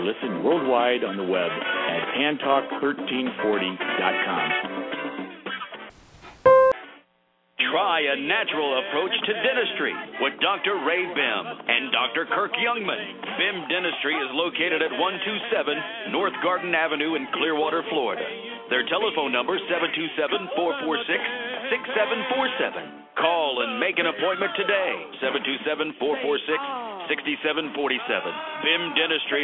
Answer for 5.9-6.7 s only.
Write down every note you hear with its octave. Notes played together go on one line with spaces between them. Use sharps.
C5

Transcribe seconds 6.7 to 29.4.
Try a natural approach to dentistry with Dr. Ray Bim and Dr. Kirk Youngman. Bim Dentistry is located at 127 North Garden Avenue in Clearwater, Florida. Their telephone number 727 446 6747. Call and make an appointment today. 727 446 6747. BIM Dentistry